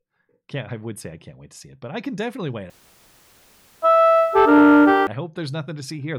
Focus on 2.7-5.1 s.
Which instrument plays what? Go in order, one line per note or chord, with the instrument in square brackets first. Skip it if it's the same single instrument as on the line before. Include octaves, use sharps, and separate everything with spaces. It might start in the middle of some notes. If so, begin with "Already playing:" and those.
[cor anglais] E5
[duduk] G4 [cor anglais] A4
[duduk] D4 [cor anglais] A#4
[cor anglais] G4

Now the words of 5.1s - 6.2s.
I hope there's nothing to see here.